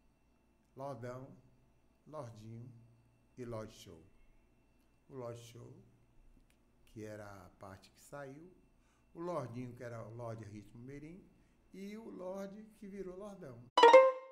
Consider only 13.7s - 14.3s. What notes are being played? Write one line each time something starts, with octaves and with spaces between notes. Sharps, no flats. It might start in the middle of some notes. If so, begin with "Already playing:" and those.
B5
A#4
A#5
C5